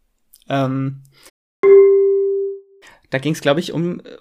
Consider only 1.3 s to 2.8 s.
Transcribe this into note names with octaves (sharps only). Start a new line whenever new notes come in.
G4